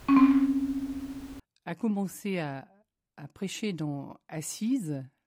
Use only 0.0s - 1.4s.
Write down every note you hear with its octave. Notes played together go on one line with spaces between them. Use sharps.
C#4
C4